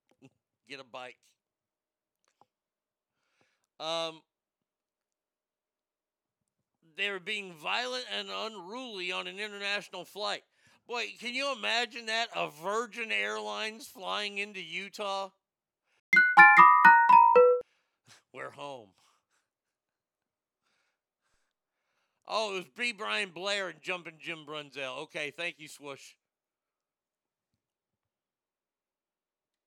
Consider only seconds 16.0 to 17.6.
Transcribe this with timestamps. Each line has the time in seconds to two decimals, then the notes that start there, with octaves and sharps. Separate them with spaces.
16.13 F#6 C7
16.37 G#5 C6 F6 A6 D7
16.57 B5 D6 D#6 A#6 C7
16.85 A#5 F#6 A#6
17.09 A#5 B5
17.36 B4